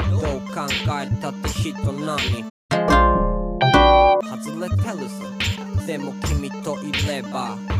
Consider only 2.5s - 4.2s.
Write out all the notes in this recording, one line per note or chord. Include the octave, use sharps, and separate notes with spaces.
F3 G#3
A#1 F4 C5 D5
D#1
C3 G5
A#1 D4 F#4 B4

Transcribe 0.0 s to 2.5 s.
どう考えたって人並み。